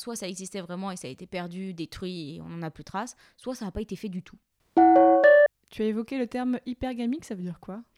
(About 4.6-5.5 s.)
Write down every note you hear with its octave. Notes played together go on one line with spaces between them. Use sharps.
E4 F#5
C#5
D5 A6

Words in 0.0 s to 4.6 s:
Soit ça existait vraiment et ça a été perdu, détruit et on n'en a plus trace, soit ça n'a pas été fait du tout.